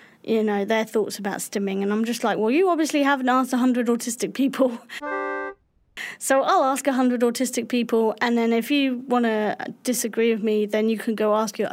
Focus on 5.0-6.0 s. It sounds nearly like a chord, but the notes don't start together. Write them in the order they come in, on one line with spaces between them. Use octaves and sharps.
D4 C5 G4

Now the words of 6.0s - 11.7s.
So I'll ask 100 autistic people. And then if you want to disagree with me, then you can go ask your